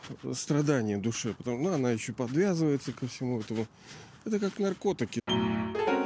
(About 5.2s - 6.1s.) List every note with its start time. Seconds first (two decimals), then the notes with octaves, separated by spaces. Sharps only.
5.27 B1 F#2 A2 G7
5.75 G#4 A4
5.87 G#3 C4 C#4 F#4 A#4